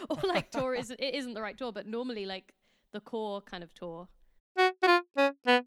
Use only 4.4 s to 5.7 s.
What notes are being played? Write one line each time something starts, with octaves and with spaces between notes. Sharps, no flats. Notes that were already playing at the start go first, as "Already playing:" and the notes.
F#4
F#4
F4
C#4
B3